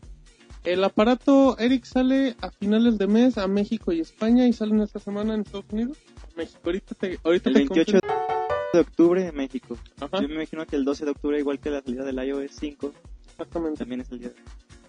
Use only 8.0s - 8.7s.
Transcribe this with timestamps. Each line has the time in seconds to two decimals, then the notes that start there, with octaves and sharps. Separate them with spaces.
8.03 G#4
8.09 F#4 A4
8.29 F#4 A4
8.50 B4 D5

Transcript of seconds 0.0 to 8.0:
El aparato Eric sale a finales de mes a México y España y salen esta semana en Estados Unidos. México, ahorita te, ahorita El te 28 confirmo.